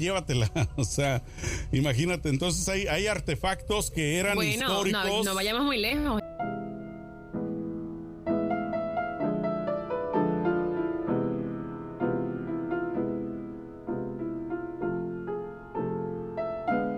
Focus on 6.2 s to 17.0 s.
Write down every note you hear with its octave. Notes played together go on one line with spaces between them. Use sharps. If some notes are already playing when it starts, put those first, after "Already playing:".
Already playing: E3 E5
C3 E3 G#3 F5
A2 E3 G#3 B3
A2 E3 G#3 B3 E5
F5
E5
F5
D3 F3 G#3 E5
E5
D5
B4
D3 F3 G#3 A4
F4
E4
C3 E3 G#3 B3
C3 E3 G#3 B3 F4
E4
F4
C3 G#3 B3 E4
C3 G#3 B3 F4
E4
F4
C3 F3 A3 F4
G#4
C3 F3 A3 A4
E5
D3 G#3 B3 F5